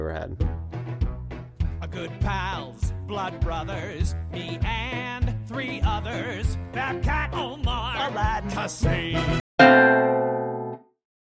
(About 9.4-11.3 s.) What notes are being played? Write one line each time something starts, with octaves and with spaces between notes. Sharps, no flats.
B2 A3 C4 C5 F5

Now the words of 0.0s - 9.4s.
ever had. A good pals, blood brothers, me and three others. Babkak, Omar, Aladdin, Hussein.